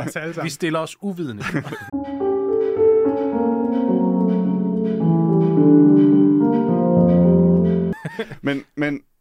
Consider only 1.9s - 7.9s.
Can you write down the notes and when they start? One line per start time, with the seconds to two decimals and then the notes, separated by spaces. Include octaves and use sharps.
1.92 C#4
2.20 G4
2.48 A4
2.76 A4
3.05 C#4
3.32 A#3
3.61 C4
3.88 F#3
4.16 A3
4.45 C#3
4.72 A3
5.00 E3
5.28 G3
5.56 D3
5.84 G3
6.12 G3
6.40 A#3
6.68 F3
6.96 F2
7.25 G3
7.53 A3